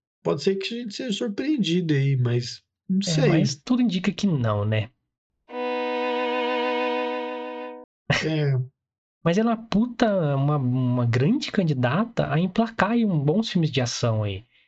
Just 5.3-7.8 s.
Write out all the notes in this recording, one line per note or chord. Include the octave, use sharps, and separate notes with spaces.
B3 D#4